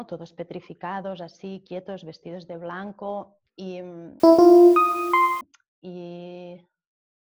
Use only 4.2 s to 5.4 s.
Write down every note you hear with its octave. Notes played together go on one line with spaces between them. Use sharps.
E4
F4
D#6
C6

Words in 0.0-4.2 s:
Todos petrificados, así, quietos, vestidos de blanco y,